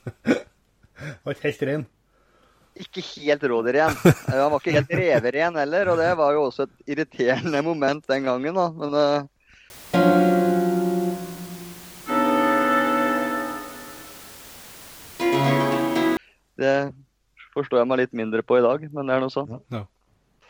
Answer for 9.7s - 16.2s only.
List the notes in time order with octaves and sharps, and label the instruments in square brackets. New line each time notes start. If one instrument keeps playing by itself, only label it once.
[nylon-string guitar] F3 F#3 C#4 D4 F4
[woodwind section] C#3 E3 B3 D4 D#4 A4
[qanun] C#4 F4 B4
C#3 A3
B3 E4 C#5
G5
E3
F#3 B3 E4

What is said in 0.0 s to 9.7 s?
Var ikke helt ren. Ikke helt rådyrren. Han var ikke helt reveren heller, og det var jo også et irriterende moment den gangen. da. Men uh,